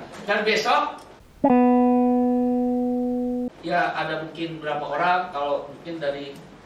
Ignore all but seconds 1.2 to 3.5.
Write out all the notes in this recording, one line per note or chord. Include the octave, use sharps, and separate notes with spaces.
C#4
B3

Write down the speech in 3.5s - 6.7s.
ya ada mungkin berapa orang kalau mungkin dari